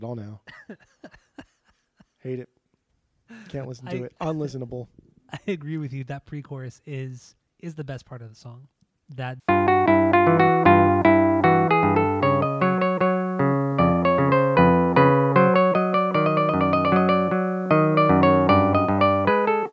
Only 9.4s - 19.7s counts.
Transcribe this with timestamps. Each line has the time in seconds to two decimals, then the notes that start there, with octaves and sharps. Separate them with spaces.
9.48 G2 F4
9.68 F#4
9.88 G2 E4
10.13 F4
10.27 E3
10.40 F#4
10.65 G2 F4
11.05 G2 E4
11.44 E3 F#4
11.71 G#4
11.83 G2
11.96 A4
12.22 C#3 C#5
12.42 D#5
12.61 F#3 C#5
12.81 C#5
13.00 F#3 C#5
13.39 C#3
13.79 F2 D5
14.05 C#5
14.18 C#3
14.32 C5
14.57 F2 B4
14.96 C#3 B4
15.36 F#3 C5
15.56 C#5
15.75 F#3 D#5
15.94 D5
16.14 D#3 D5
16.26 D#5
16.37 D5
16.49 F#2 D#5
16.61 D5
16.73 D#5
16.85 D5
16.92 F#3 D#5
17.09 D5
17.31 F#3
17.71 D#3 D#5
17.97 D5
18.09 F#2
18.23 C#5
18.49 G2 D5
18.75 D#5
18.88 G2
19.01 D5
19.27 G#3 B4
19.47 A4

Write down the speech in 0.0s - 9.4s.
all now. Hate it. Can't listen to I- it. Unlistenable. I agree with you. That pre-chorus is is the best part of the song. That